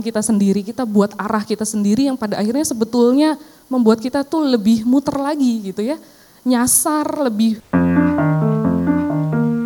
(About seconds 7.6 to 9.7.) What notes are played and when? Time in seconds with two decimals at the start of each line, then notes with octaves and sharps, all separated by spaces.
7.73 F2
7.96 D4
8.18 D#3
8.41 A3
8.64 F2
8.87 D4
9.10 D#3
9.32 A#3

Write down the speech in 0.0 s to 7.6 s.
kita sendiri, kita buat arah kita sendiri yang pada akhirnya sebetulnya membuat kita tuh lebih muter lagi gitu ya. Nyasar, lebih